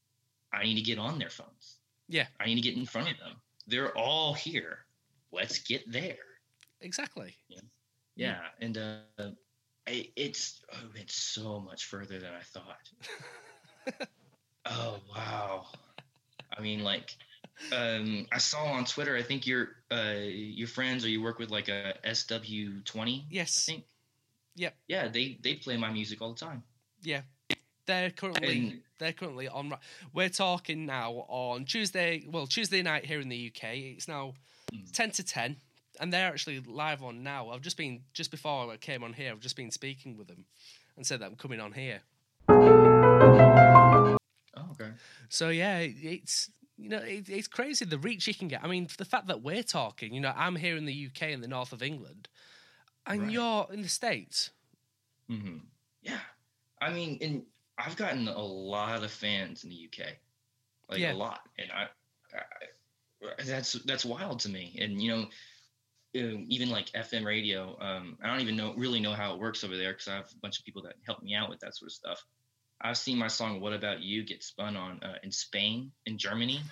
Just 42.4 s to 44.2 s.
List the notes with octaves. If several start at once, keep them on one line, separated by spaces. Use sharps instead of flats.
B1 B2 G#3 G#4
A4
A4
B4
C2 B2 G#3 C5
E5
F5
C6
G#3 D6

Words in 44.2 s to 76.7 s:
Oh, okay. So yeah, it's you know it, it's crazy the reach you can get. I mean, the fact that we're talking, you know, I'm here in the UK in the north of England, and Right. you're in the states. hmm Yeah, I mean, and I've gotten a lot of fans in the UK, like Yeah. a lot, and I, I, that's that's wild to me. And you know, um, even like FM radio, um, I don't even know really know how it works over there because I have a bunch of people that help me out with that sort of stuff. I've seen my song "What About You" get spun on uh, in Spain, in Germany,